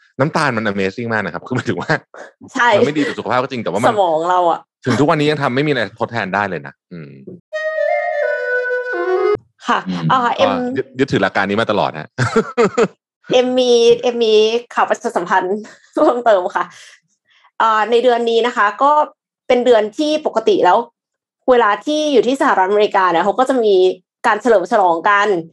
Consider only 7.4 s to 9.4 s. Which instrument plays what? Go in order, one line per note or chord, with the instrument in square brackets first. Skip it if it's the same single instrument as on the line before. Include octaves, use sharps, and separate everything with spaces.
[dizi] D#5
D5
F5
D#5
D5
B4
B4
B4
F4
F#4
G#4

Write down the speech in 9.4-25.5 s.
ค่ะอืมอ่าเอ็ก็มยึดยึดถือหลักการนี้มาตลอดฮะเอ็มมีเอ็มมีข่าวประชาสัมพันธ์เพิ่มเติมค่ะอ่าในเดือนนี้นะคะ ก็เป็นเดือนที่ปกติแล้วเวลาที่อยู่ที่สหรัฐอเมริกาเนี่ยเขาก็จะมีการเฉลิมฉลองกัน